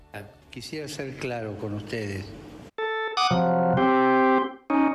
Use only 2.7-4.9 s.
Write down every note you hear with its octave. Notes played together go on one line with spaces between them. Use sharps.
A4
F#5 D6 D#6
C3 F3 F#3
C4 G4
C#4 D#4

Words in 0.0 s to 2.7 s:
Quisiera ser claro con ustedes